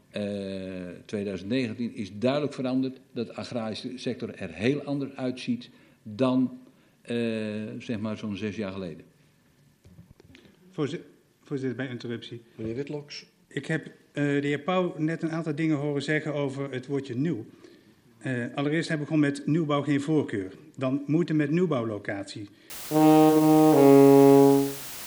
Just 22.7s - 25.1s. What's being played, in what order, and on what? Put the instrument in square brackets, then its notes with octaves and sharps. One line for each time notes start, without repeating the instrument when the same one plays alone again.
[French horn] D#3
D#3
C#3